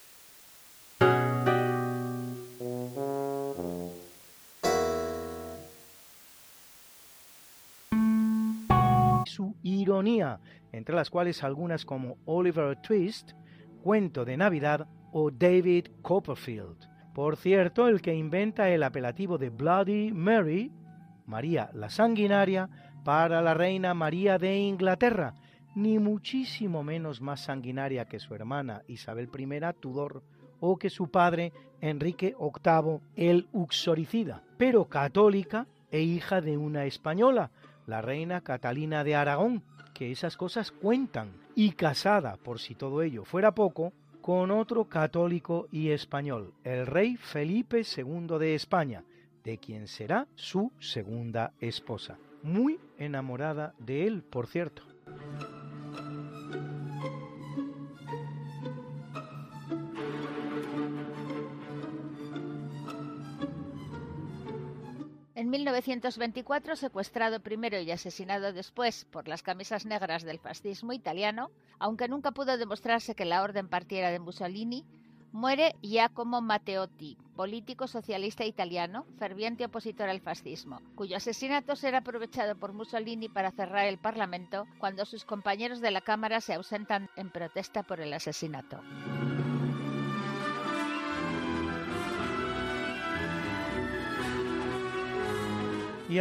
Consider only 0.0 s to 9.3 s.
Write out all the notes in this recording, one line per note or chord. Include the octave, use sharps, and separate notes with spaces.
B2 C#4 F#4 G#4
F#4 G4 D5 D#5
B2
C#3
F2
E2 A#3 E4 F#4 E5
A3
D2 B2 G#3 F#4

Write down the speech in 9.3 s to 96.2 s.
su ironía, entre las cuales algunas como Oliver Twist, Cuento de Navidad o David Copperfield. Por cierto, el que inventa el apelativo de Bloody Mary, María la Sanguinaria, para la reina María de Inglaterra, ni muchísimo menos más sanguinaria que su hermana Isabel I Tudor o que su padre Enrique VIII el Uxoricida, pero católica e hija de una española, la reina Catalina de Aragón, que esas cosas cuentan, y casada, por si todo ello fuera poco, con otro católico y español, el rey Felipe II de España, de quien será su segunda esposa. Muy enamorada de él, por cierto. En 1924, secuestrado primero y asesinado después por las camisas negras del fascismo italiano, aunque nunca pudo demostrarse que la orden partiera de Mussolini, muere Giacomo Matteotti, político socialista italiano, ferviente opositor al fascismo, cuyo asesinato será aprovechado por Mussolini para cerrar el Parlamento cuando sus compañeros de la Cámara se ausentan en protesta por el asesinato. Y